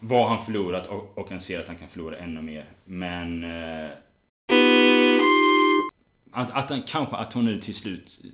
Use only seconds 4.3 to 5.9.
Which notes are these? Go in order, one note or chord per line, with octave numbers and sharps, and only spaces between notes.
B3 D#4 F4 G4
C6